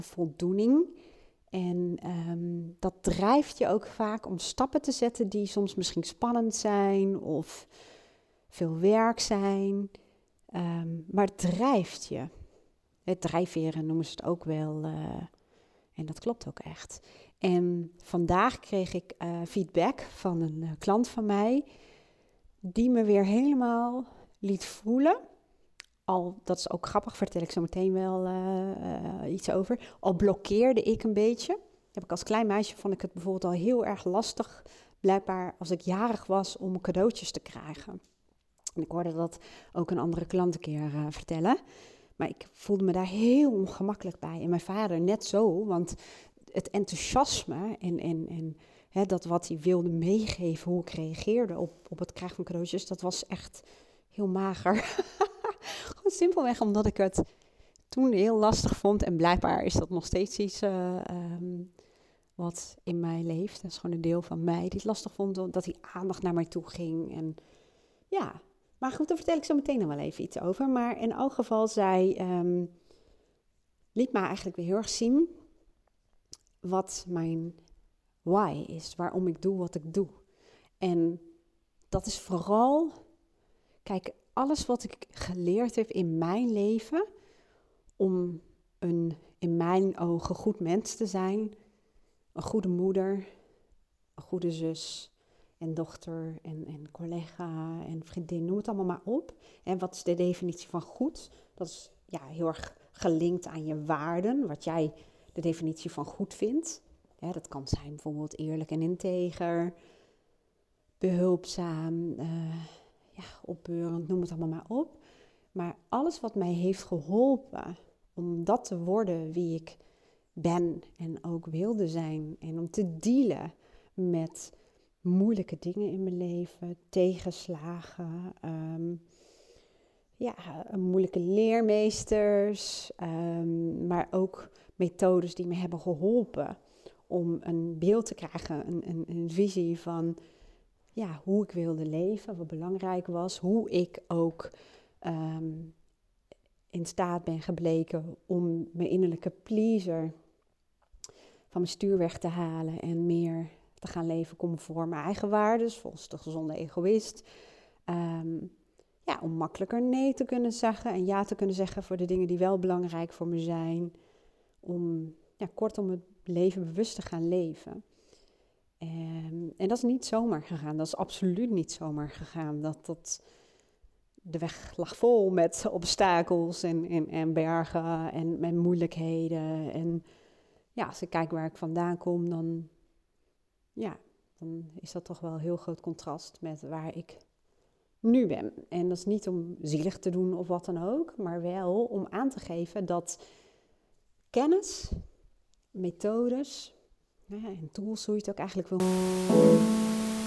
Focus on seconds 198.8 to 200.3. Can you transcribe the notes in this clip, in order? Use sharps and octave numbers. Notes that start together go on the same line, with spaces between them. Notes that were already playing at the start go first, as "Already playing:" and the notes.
Already playing: F#3
E3 G#3 A3 C#4 G#4 B4